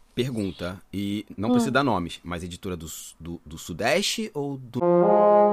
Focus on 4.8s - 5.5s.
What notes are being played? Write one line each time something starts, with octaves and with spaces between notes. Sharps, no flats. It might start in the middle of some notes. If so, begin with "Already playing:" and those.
Already playing: F3
G#3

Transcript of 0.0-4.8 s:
Pergunta, e não Hum. precisa dar nomes, mas editora do, do, do Sudeste ou do